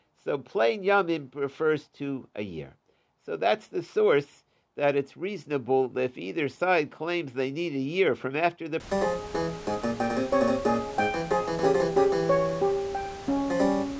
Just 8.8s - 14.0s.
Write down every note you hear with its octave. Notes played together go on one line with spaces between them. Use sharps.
G3
F3 G#4
E3 G#4
G#2 G#4
A#2
A#2 G5
A#2
C3
C3 C#5
A#2
C3
A#2 G#4
G#2 G5
E3
F3 G#4
E3
E3
C#3 G4
F3
E3
C#3 G4
E3
C#5
G4
G5
C#4
F3
G3 C#4